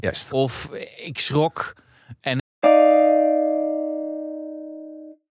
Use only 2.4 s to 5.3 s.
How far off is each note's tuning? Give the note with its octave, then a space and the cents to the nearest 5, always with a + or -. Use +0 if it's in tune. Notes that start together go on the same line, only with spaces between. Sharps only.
D#4 +0 D5 +0 F5 +0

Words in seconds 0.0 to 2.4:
Juist. Of ik schrok en